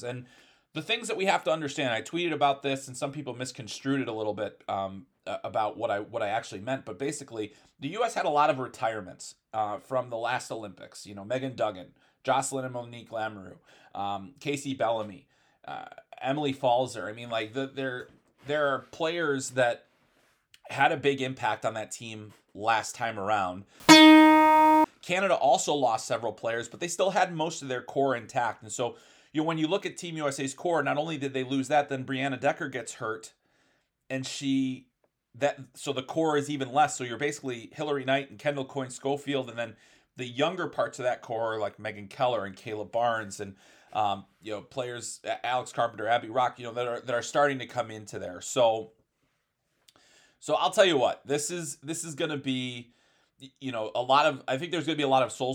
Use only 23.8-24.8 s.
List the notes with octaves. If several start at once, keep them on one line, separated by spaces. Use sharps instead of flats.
D#4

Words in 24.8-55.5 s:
Canada also lost several players, but they still had most of their core intact. And so, you know, when you look at Team USA's core, not only did they lose that, then Brianna Decker gets hurt, and she that so the core is even less. So you're basically Hillary Knight and Kendall Coyne Schofield, and then the younger parts of that core like Megan Keller and Kayla Barnes and um, you know players Alex Carpenter, Abby Roque, you know that are that are starting to come into there. So so I'll tell you what this is this is going to be you know a lot of I think there's going to be a lot of soul